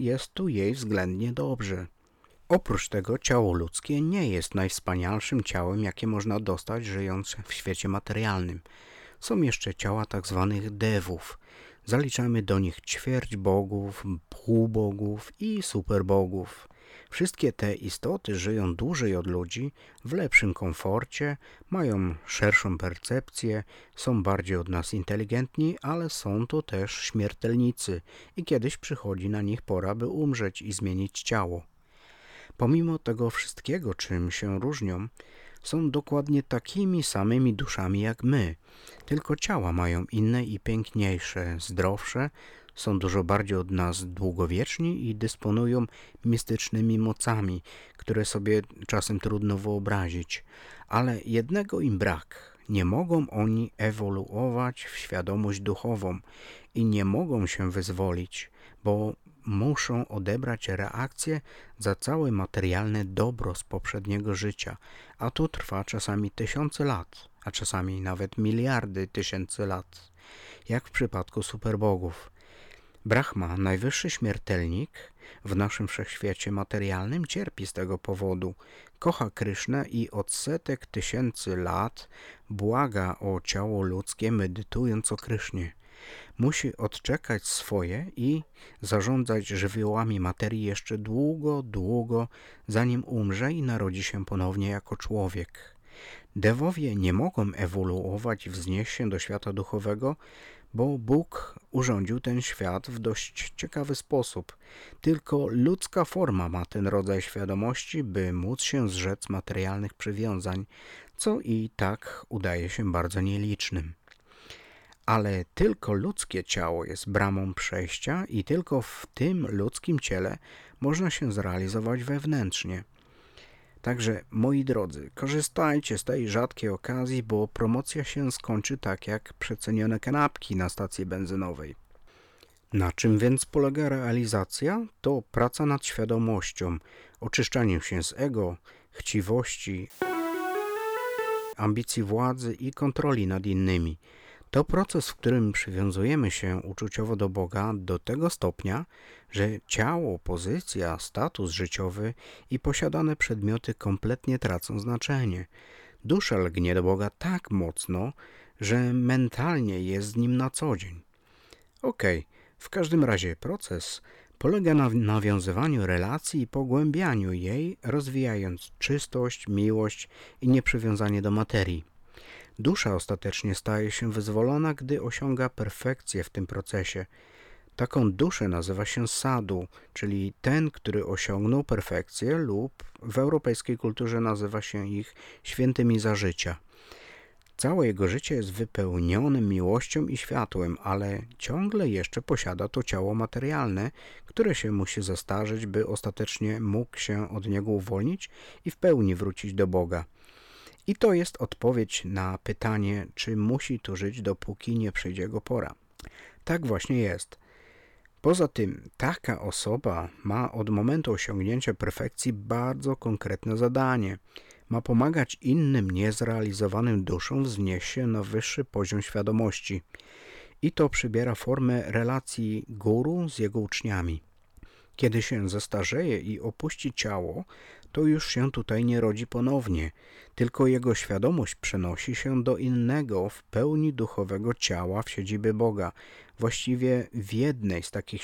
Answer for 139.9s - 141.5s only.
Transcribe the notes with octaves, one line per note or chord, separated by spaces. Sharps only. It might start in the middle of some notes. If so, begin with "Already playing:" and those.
F#4
E4
F#4
G#4
A4
B4
A4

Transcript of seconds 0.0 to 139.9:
jest tu jej względnie dobrze. Oprócz tego ciało ludzkie nie jest najwspanialszym ciałem, jakie można dostać żyjąc w świecie materialnym. Są jeszcze ciała tak zwanych devów. Zaliczamy do nich ćwierć bogów, półbogów i superbogów. Wszystkie te istoty żyją dłużej od ludzi, w lepszym komforcie, mają szerszą percepcję, są bardziej od nas inteligentni, ale są to też śmiertelnicy i kiedyś przychodzi na nich pora, by umrzeć i zmienić ciało. Pomimo tego wszystkiego, czym się różnią, są dokładnie takimi samymi duszami jak my, tylko ciała mają inne i piękniejsze, zdrowsze, są dużo bardziej od nas długowieczni i dysponują mistycznymi mocami, które sobie czasem trudno wyobrazić, ale jednego im brak. Nie mogą oni ewoluować w świadomość duchową i nie mogą się wyzwolić, bo muszą odebrać reakcję za całe materialne dobro z poprzedniego życia, a to trwa czasami tysiące lat, a czasami nawet miliardy tysięcy lat, jak w przypadku superbogów. Brahma, najwyższy śmiertelnik w naszym wszechświecie materialnym, cierpi z tego powodu. Kocha Krysznę i od setek tysięcy lat błaga o ciało ludzkie, medytując o Krysznie. Musi odczekać swoje i zarządzać żywiołami materii jeszcze długo, długo, zanim umrze i narodzi się ponownie jako człowiek. Dewowie nie mogą ewoluować i wznieść się do świata duchowego, bo Bóg urządził ten świat w dość ciekawy sposób. Tylko ludzka forma ma ten rodzaj świadomości, by móc się zrzec materialnych przywiązań, co i tak udaje się bardzo nielicznym ale tylko ludzkie ciało jest bramą przejścia i tylko w tym ludzkim ciele można się zrealizować wewnętrznie. Także, moi drodzy, korzystajcie z tej rzadkiej okazji, bo promocja się skończy tak jak przecenione kanapki na stacji benzynowej. Na czym więc polega realizacja? To praca nad świadomością, oczyszczaniem się z ego, chciwości,